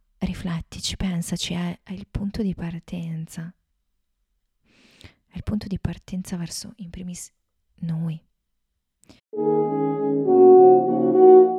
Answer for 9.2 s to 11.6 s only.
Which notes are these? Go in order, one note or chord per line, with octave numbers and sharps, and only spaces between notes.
D#3 A#3 D#4 G#4
D#3 G#3 C#4
D#3 G#3 C#4
B2 A#3 C#4 F#4
C#3 F3 A#3 D#4
C#3 F3 A#3 D#4 F#4
F3 A#3 D#4 F#4